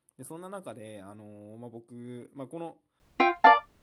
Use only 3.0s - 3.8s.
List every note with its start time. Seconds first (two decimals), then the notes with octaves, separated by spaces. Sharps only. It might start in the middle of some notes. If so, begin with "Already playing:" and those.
3.20 F4 E5 G5
3.44 A#4 D5 F5 A5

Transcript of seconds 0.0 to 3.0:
で、そんな中で、あのまあ僕、まあこの、